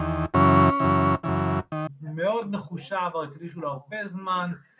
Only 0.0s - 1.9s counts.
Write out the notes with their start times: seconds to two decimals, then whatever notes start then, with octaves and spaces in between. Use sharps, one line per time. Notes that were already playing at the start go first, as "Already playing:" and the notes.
Already playing: E2 D#3
0.34 F#2 C#3 E3 C#4
0.80 F#2 C#3 E3
1.23 F#2 C#3 E3
1.72 D#3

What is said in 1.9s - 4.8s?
מאוד מחושב, אבל הקדישו לו הרבה זמן,